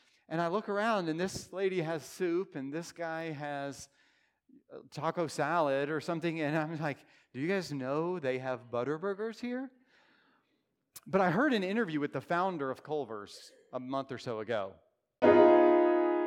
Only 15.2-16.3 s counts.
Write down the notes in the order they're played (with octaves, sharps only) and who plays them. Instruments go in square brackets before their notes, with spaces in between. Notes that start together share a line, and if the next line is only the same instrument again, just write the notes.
[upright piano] B3 D#4 F4 G#4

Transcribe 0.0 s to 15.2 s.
And I look around and this lady has soup and this guy has taco salad or something. And I'm like, do you guys know they have butter burgers here? But I heard an interview with the founder of Culver's a month or so ago.